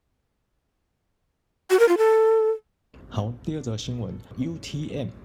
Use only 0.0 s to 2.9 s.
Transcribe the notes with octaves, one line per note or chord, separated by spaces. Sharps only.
F#4
A#4
F4
A4